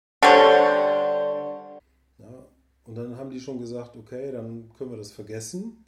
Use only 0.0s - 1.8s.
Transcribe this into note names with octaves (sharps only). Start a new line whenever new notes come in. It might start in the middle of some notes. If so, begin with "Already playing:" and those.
D3 G3 C5 C#5